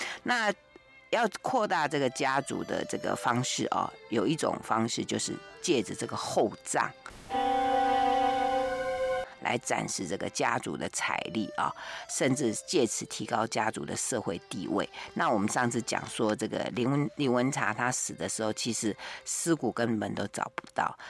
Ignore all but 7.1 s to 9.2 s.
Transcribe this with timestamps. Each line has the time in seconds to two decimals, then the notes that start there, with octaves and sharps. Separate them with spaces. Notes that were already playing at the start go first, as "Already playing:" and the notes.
7.30 B3 C#4 C5 F#5 G5